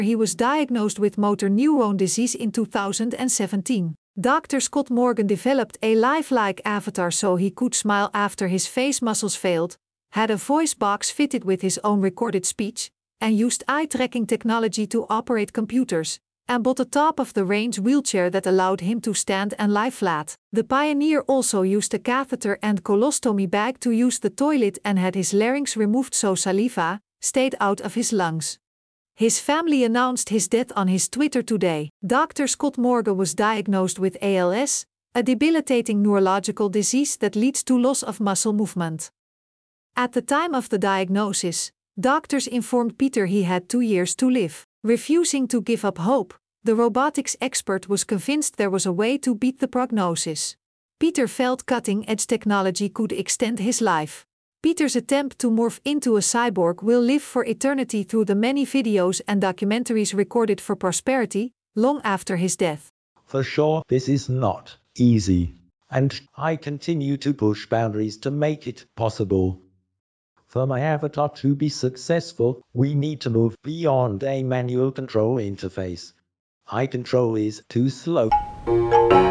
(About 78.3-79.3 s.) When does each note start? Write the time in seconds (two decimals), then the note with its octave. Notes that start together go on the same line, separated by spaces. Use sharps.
78.32 G#5
78.67 A#2
78.92 A#4 G#5 A5
79.11 B1 F#2 F#4 G#5